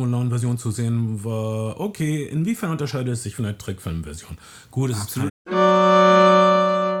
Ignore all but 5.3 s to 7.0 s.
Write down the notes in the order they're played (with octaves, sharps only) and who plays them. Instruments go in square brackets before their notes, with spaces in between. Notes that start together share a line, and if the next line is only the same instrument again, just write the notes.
[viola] F#3 D5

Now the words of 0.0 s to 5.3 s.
Mulan-Version zu sehen, war okay. Inwiefern unterscheidet es sich von der Trickfilm-Version? Gut, es Absolut